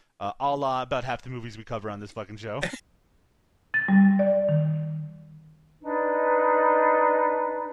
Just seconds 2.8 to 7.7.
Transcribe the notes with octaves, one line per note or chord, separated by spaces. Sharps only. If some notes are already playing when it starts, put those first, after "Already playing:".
A6
G3
D5
D#3
D4 D#4 B4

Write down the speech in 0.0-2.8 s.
Uh, a la about half the movies we cover on this fucking show.